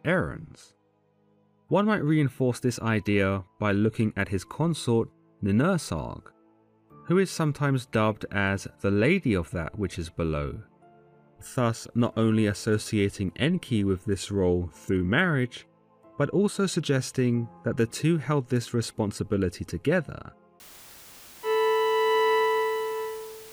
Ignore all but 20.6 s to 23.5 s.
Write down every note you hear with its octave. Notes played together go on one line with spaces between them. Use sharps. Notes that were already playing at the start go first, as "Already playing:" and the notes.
A4 B5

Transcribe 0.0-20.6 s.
errands. One might reinforce this idea by looking at his consort Ninursag, who is sometimes dubbed as the Lady of That Which Is Below, thus not only associating Enki with this role through marriage, but also suggesting that the two held this responsibility together,